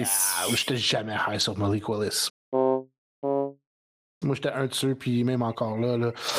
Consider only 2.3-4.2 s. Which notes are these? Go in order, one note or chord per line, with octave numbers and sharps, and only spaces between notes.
C3
C#3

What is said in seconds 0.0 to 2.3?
Ah, j'étais jamais high sur Malik Willis.